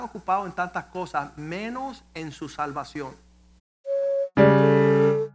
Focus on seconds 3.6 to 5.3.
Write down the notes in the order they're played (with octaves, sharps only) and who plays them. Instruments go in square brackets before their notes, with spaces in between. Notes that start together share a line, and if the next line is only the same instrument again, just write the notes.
[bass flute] C#5
[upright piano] C#3 G3 [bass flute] G#3
[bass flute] A4